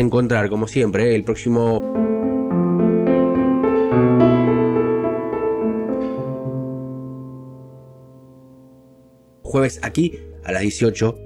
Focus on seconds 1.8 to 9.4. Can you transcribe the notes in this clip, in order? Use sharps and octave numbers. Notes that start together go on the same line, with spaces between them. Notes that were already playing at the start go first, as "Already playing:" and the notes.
Already playing: A3 C4
A3
C4
F3
A3
C4
C4
A4
B2
E4
A4
A4
E4
A4
A3
C4
C3
C3